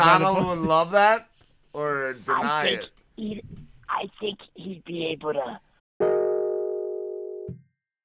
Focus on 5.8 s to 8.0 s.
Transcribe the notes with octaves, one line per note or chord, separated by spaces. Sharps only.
F#4 G#4 A#4 D#5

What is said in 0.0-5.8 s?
by the Donald would pussy? love that or deny I think it? he'd, I think he'd be able to